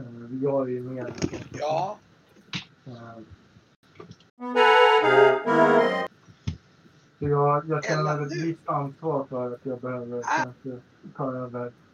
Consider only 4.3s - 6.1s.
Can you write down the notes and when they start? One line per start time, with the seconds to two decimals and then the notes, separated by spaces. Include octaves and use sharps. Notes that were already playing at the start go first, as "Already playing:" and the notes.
4.40 B3
4.55 A4 B4 F#5 G#5 A#5
5.03 C3 D#4 G#4 F5
5.46 D#3 G#3 A#3 B3 E4 A#4
5.78 F#2 C4 D#5 C6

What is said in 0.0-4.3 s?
Eh, jag är ju mer... Ja. Äh,